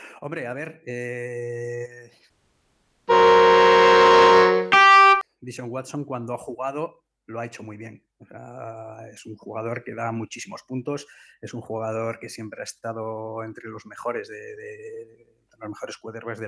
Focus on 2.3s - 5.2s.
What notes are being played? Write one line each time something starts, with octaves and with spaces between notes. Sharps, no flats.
F#3 A#4 C5
G4